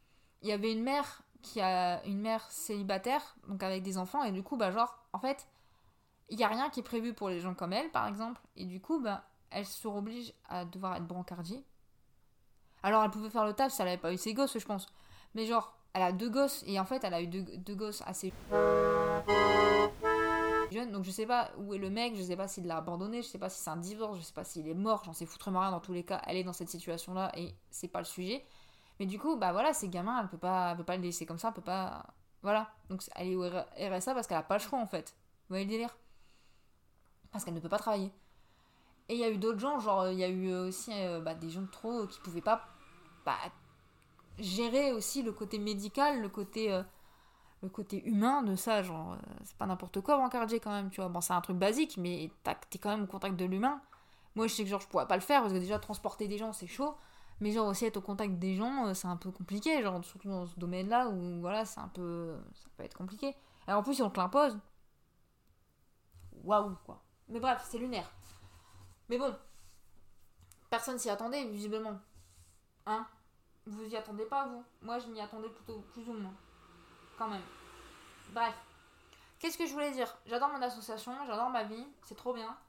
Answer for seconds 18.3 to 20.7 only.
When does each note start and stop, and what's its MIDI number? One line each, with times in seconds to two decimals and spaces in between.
18.51 19.18 52
18.51 19.18 56
19.28 19.85 43
19.28 19.85 56
19.28 19.85 68
19.28 19.85 83
19.28 19.85 84
20.03 20.64 64
20.03 20.64 69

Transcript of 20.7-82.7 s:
jeunes donc je sais pas où est le mec je sais pas s'il l'a abandonné je sais pas si c'est un divorce je sais pas s'il est mort j'en sais foutrement rien dans tous les cas elle est dans cette situation là et c'est pas le sujet mais du coup bah voilà ces gamins elle peut pas peut pas le laisser comme ça elle peut pas Voilà. Donc elle est au RSA parce qu'elle a pas le choix en fait. Vous voyez le délire? Parce qu'elle ne peut pas travailler. Et il y a eu d'autres gens, genre il y a eu aussi euh, bah, des gens de trop qui pouvaient pas bah, gérer aussi le côté médical, le côté, euh, le côté humain de ça. Genre, euh, c'est pas n'importe quoi brancardier quand même, tu vois. Bon, c'est un truc basique, mais t'es quand même au contact de l'humain. Moi, je sais que genre, je pourrais pas le faire parce que déjà, transporter des gens, c'est chaud. Mais genre, aussi être au contact des gens, euh, c'est un peu compliqué. Genre, surtout dans ce domaine-là où, voilà, c'est un peu. Ça peut être compliqué. Et en plus, si on te l'impose. Waouh, quoi. Mais bref, c'est lunaire. Mais bon. Personne s'y attendait, visiblement. Hein? Vous y attendez pas, vous? Moi, je m'y attendais plutôt plus ou moins. Quand même. Bref. Qu'est-ce que je voulais dire? J'adore mon association, j'adore ma vie, c'est trop bien.